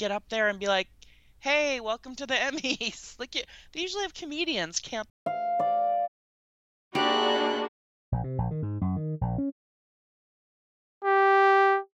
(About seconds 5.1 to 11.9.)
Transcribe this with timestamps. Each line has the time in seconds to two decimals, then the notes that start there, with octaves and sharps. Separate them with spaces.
5.26 F5
5.59 D5
6.95 G#2 A#3 D4 F#4 G4 B5 F#6
8.12 A#1
8.24 C3
8.38 A#1
8.51 D#3
8.62 G#2
8.81 F#2
8.96 D#3
9.21 A#1
9.38 C#4
11.05 G4